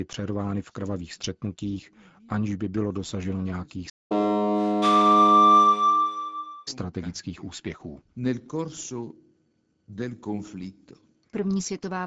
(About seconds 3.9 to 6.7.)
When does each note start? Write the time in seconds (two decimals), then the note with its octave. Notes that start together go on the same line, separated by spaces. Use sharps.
4.11 G#2
4.83 D6